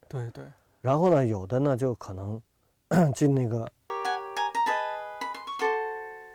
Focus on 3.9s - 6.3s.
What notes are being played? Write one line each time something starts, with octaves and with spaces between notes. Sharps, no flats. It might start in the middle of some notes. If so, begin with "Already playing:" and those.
Already playing: G4 A#4 C#5
F#5 G#5
G#5 A#5
A#5
G#4 B4 D#5 A5 B5
B5
C6
C#6
F#4 A4 C5 C6 D6